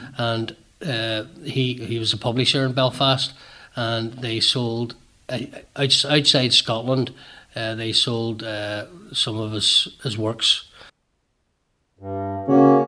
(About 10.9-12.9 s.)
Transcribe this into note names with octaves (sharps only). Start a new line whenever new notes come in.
G2
C#3 A#3 C#4 F#4